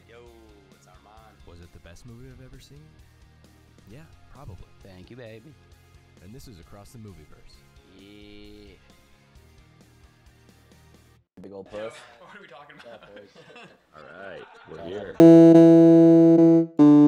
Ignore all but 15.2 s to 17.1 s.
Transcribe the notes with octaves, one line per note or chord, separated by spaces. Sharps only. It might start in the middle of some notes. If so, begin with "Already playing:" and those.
Already playing: E3
E3
E3
D3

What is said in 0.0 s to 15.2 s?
Yo, it's Armand. Was it the best movie I've ever seen? Yeah, probably. Thank you, baby. And this is Across the Movieverse. Yeah. Big old puss. what are we talking about? All right, we're here.